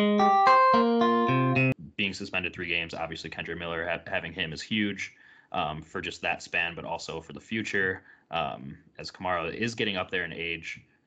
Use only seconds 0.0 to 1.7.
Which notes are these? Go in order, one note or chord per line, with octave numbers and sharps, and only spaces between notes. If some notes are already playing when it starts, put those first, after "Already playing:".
Already playing: G#3
G4
C5
A#3
F4
C3
C3